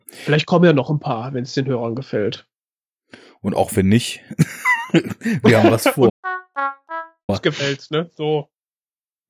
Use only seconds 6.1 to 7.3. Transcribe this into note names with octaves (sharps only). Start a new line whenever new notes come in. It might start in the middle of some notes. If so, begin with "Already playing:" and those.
F#4
C#4
E4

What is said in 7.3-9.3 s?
Uns gefällt's, ne? So.